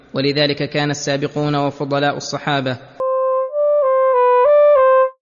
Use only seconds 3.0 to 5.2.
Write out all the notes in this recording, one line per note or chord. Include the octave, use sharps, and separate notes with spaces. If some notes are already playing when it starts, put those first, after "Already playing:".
Already playing: C5
D5
C5
B4
D5
C5